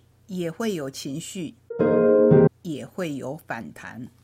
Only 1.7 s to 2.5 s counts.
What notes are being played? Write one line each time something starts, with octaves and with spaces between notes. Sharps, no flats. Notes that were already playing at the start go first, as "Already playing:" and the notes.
Already playing: A#4
A#3 D#4 G#4 C5
D#3 G#3 C4 G4